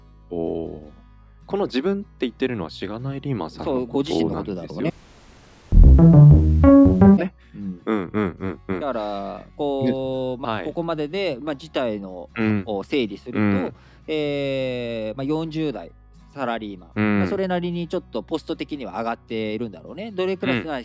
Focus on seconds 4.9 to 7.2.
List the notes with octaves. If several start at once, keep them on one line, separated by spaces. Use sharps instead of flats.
E1
C2
E3
D3
D#2
C#4
F#2
G3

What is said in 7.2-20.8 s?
ですよね。うん。うんうんうんうん。だからこう、まあはい。ここまでで、まあ、事態のうん。を整理すると、うん。えーまあ、40代 サラリーマン、うん。まあそれなりにちょっとポスト的には上がっているんだろうね。どれくらい、うん。